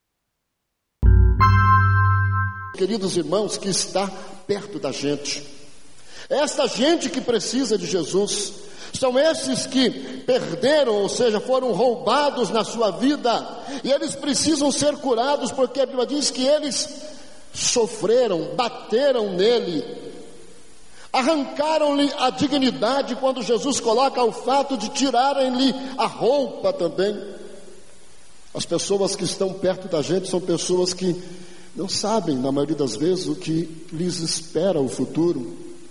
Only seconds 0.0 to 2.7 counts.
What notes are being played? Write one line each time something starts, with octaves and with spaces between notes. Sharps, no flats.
A#1 F#2
G2 C6 E6 G6